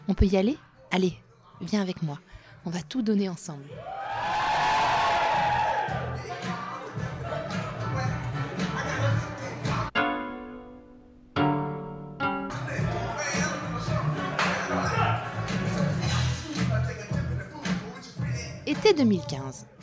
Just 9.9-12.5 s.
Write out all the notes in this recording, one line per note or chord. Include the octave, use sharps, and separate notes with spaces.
B3 D4 F4 A4 C#5 F5
D3 F#3 G3 A#3 E4
G3 C#4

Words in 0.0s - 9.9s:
On peut y aller? Allez, viens avec moi. On va tout donner ensemble.